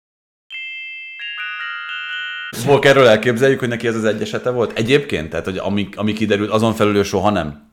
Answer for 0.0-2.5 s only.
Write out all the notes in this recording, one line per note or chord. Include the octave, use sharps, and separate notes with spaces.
C7 E7 G7
G#6 A#6 D7 F7
D#6 F#6 A#6 D7 E7
F6 A#6 F#7
F#6 E7 F7 G7
F#6 F#7 G7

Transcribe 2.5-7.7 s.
erről elképzeljük, hogy neki ez az egy esete volt? Egyébként? Tehát, hogy ami, ami kiderült, azon felül ő soha nem?